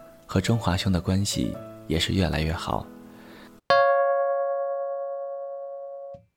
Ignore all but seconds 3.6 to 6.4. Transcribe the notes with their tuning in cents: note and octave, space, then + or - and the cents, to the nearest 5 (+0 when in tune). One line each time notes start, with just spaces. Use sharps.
C#5 +0 F5 +0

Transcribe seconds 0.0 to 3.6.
和中华兄的关系也是越来越好。